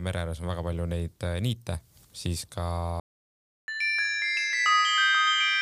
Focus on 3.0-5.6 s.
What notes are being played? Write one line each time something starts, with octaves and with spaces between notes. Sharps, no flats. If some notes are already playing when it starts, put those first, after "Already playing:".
A6
D7
G#6
C7
E7
B6
D#6
G7
G6
D#6
G7
D7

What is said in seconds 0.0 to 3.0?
mere ääres on väga palju neid niite, siis ka